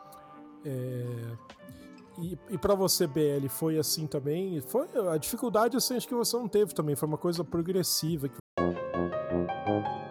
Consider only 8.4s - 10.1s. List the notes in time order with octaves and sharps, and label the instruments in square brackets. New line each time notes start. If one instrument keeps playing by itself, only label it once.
[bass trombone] F2 [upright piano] C#5
[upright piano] C5
[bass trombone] F2 [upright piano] C#5
[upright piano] D#5
[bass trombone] F2 [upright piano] D#5
[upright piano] G5
[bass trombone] G#2 [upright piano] G5
[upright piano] G#5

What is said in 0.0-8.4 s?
É... E, e para você, BL, foi assim também? Foi a dificuldade assim, acho que você não teve também, foi uma coisa progressiva que